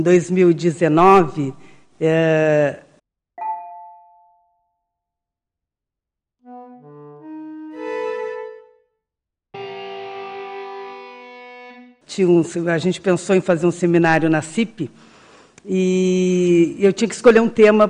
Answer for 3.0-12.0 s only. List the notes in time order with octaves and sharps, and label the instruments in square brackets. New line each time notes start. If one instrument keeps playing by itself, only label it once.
[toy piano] F5 A5
[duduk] B3
D3
D#4
[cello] A4 B4
[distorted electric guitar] B3 A#5 [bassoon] G4